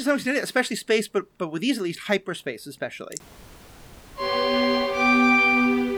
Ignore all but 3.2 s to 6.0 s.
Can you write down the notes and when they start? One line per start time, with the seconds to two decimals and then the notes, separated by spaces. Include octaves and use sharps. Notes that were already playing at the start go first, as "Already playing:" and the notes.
4.17 B3 G4 C#5 C6
4.94 G5 D6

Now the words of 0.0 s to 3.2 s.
some extent, especially space, but but with these at least hyperspace, especially.